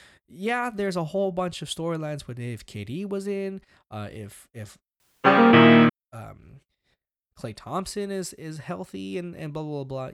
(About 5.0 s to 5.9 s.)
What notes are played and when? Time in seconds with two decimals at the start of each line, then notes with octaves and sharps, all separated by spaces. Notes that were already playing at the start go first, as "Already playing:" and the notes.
5.25 C#3 F3 G3
5.38 A#3
5.53 A#2 D#3 D#4 E4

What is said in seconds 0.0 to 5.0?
yeah, there's a whole bunch of storylines with if KD was in, uh, if if